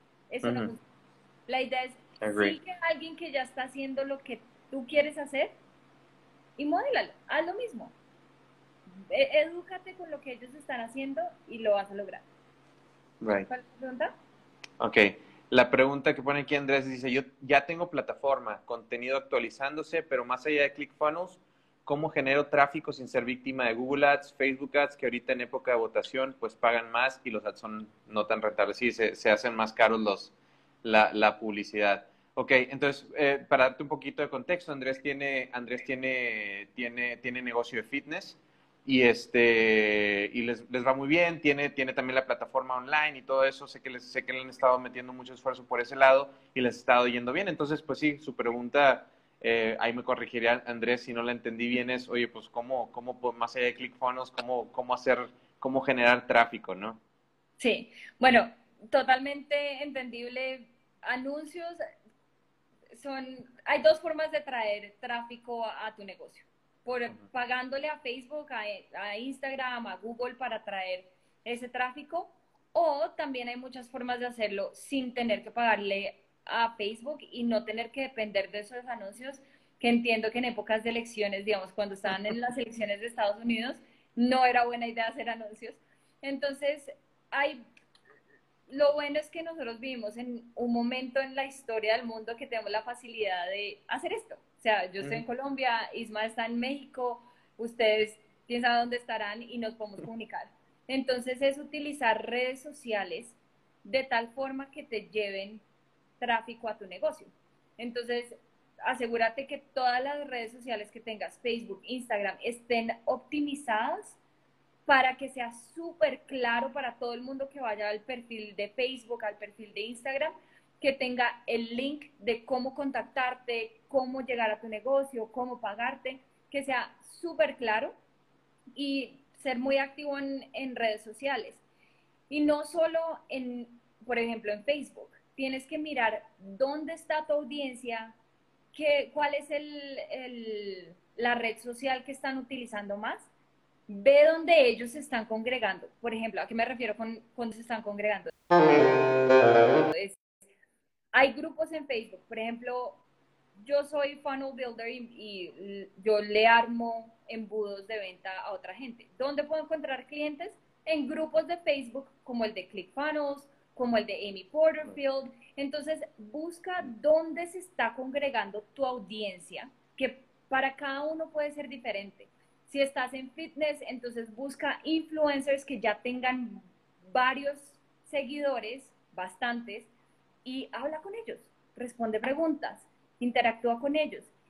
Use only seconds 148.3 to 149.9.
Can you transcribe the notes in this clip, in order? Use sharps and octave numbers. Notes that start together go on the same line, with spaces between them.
F3
D#3
D3
C3
C3
A#2
A#2
C3
D#3